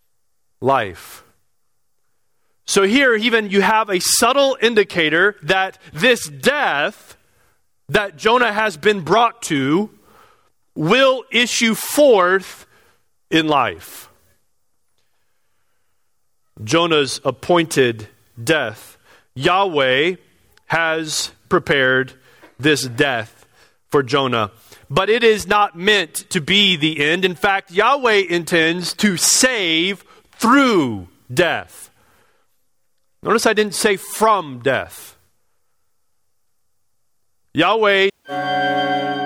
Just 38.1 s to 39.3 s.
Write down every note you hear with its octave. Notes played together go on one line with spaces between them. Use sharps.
C#3 G3 D4 C#5 F#5 G6